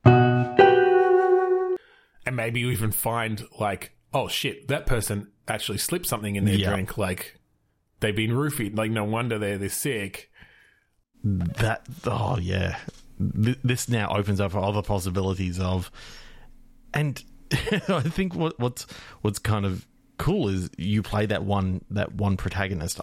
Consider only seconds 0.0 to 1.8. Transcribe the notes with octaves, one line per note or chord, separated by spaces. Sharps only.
B2 F#4
F#4 G4 B4 G5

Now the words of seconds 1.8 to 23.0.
and maybe you even find like, oh shit, that person actually slipped something in their Yeah. drink, like they've been roofied. Like no wonder they're this sick. that oh yeah, Th- this now opens up other possibilities of, and I think what what's what's kind of cool is you play that one that one protagonist.